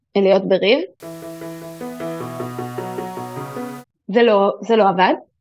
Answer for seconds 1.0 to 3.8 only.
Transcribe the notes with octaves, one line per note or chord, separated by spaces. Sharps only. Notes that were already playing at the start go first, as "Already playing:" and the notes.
E3
E3
E3
E3
B3
E3
B2
B2
B2
F#3
F#3
B2
C#3
B3